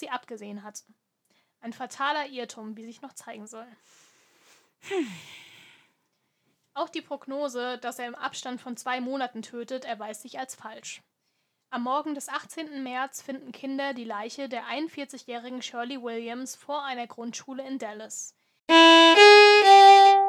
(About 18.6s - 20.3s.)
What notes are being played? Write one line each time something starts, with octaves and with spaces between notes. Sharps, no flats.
E4
G#4
G4